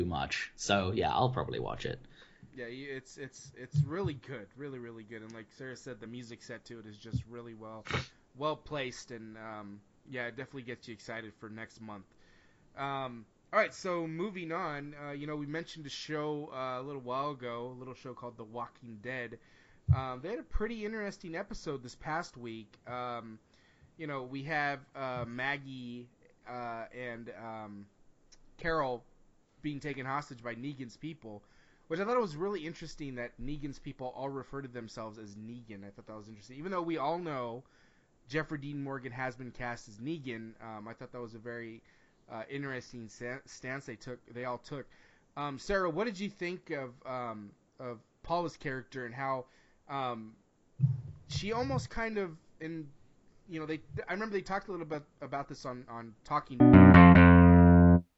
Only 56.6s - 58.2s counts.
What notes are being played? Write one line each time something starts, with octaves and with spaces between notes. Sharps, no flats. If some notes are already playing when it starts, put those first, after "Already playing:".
Already playing: B2 D4
F#2
F2
F2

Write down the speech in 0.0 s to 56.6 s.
much. So yeah, I'll probably watch it. Yeah, it's it's it's really good, really really good, and like Sarah said, the music set to it is just really well well placed, and um, yeah, it definitely gets you excited for next month. Um, all right, so moving on, uh, you know, we mentioned a show uh, a little while ago, a little show called The Walking Dead. Um, they had a pretty interesting episode this past week. Um, you know, we have uh, Maggie uh, and um, Carol being taken hostage by Negan's people, which I thought it was really interesting that Negan's people all refer to themselves as Negan. I thought that was interesting, even though we all know Jeffrey Dean Morgan has been cast as Negan. Um, I thought that was a very uh, interesting sta- stance they took. They all took. Um, Sarah, what did you think of um, of Paula's character and how um, she almost kind of in you know they I remember they talked a little bit about this on on Talking